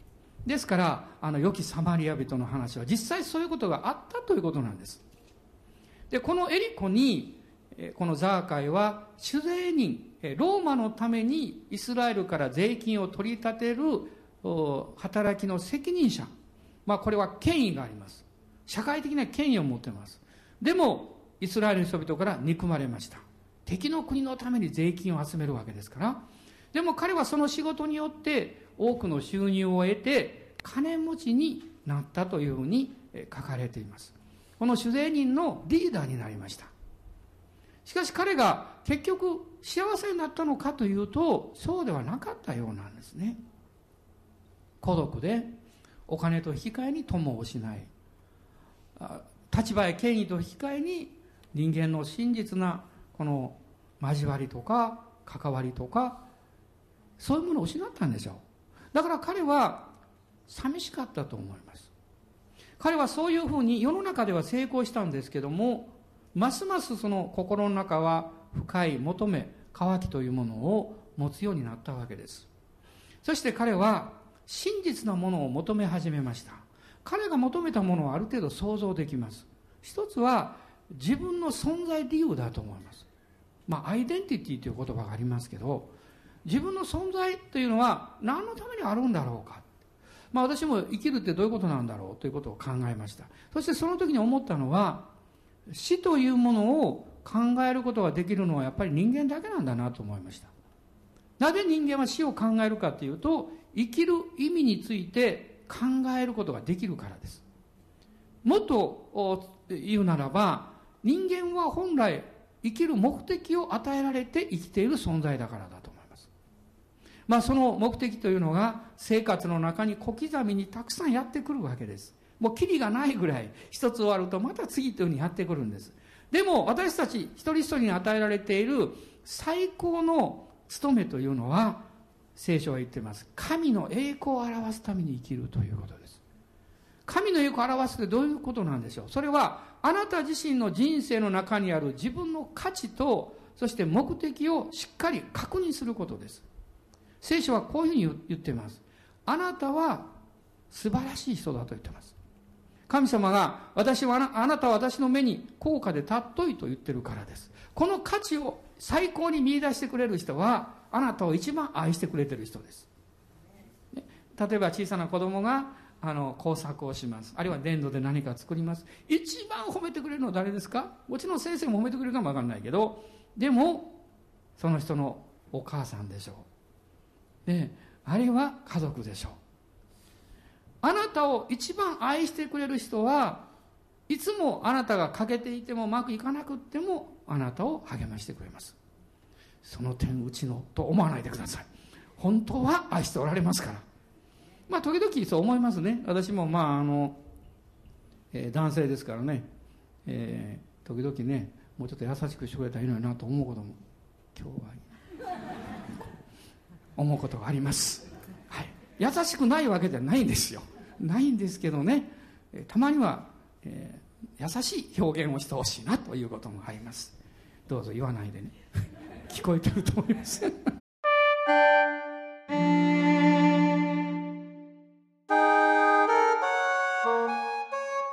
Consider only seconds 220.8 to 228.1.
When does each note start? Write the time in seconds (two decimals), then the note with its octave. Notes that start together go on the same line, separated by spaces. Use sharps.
221.05 D5
221.48 D4 G5
222.50 F3 D4
225.30 D#4 G#4 G5
226.08 A4 A#4
226.42 C#5 F#5
227.05 A#3
227.28 G#5
227.72 C#5